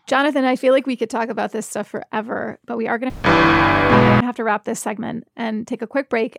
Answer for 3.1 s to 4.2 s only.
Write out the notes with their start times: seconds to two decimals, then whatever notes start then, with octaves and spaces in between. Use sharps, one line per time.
3.24 G1 G2 E3
3.90 B1 B2 G#3 B3